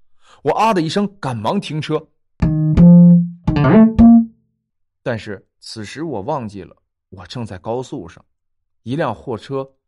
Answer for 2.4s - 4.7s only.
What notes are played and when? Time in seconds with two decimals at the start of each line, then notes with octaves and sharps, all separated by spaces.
2.42 D#3
2.77 F3
3.47 D#3
3.56 D3
3.64 C3
3.73 A3
3.98 A#3